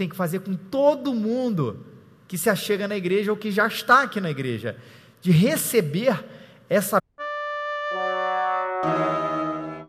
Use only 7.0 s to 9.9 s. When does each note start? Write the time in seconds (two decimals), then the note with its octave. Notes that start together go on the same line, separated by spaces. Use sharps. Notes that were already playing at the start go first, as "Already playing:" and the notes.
7.20 D5
7.93 F#3
8.83 D#2 E3 D#5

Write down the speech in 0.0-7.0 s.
tem que fazer com todo mundo que se achega na igreja ou que já está aqui na igreja de receber essa